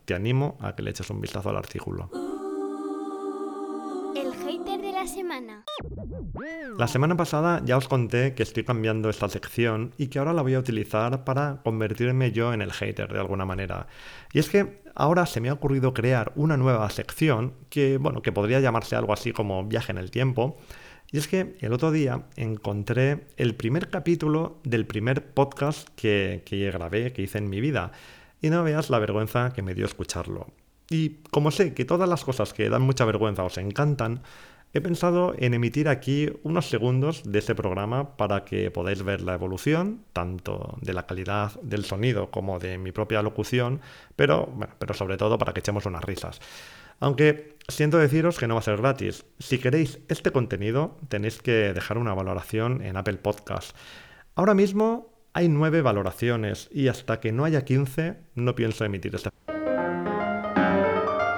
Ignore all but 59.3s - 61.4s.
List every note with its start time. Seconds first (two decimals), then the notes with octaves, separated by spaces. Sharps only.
59.48 D#4
59.66 C4
59.78 F3
60.06 G#3
60.20 F5
60.44 D#5
60.56 F#2
60.70 G3
60.84 A4
60.96 D#5
61.07 D6
61.19 F5